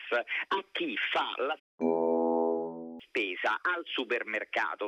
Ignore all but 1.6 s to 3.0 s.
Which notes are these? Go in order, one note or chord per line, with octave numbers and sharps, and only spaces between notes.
E2 B3